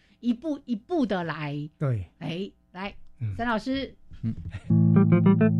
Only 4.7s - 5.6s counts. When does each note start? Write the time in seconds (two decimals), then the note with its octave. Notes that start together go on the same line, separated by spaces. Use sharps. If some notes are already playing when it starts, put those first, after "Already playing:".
Already playing: A2 E3
4.96 G3
5.12 F3
5.26 G3
5.41 A3